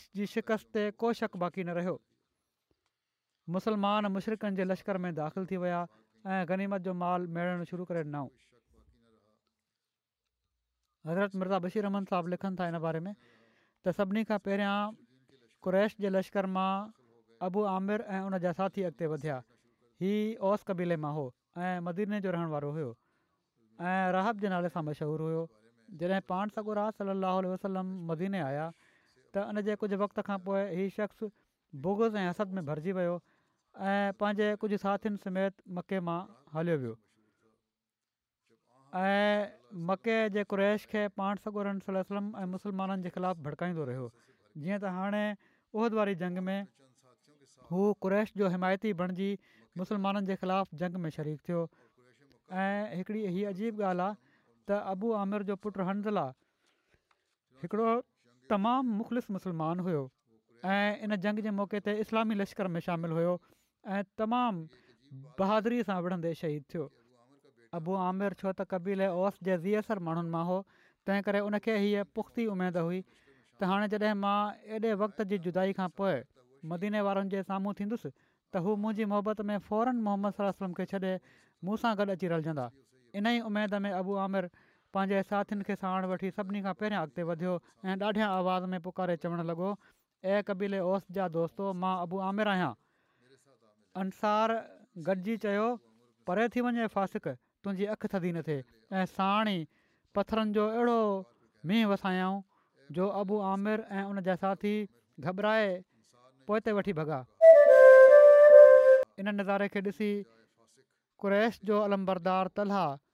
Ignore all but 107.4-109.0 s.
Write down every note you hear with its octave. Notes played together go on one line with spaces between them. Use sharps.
E5
D5
C5
D5
C5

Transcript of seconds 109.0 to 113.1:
इन नज़ारे खे ॾिसी कुरैश जो अलमबरदार तलहा